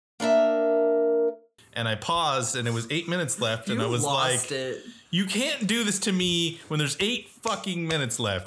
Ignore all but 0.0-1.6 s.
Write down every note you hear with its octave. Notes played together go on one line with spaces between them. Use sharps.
A#3 D4 A#4 E5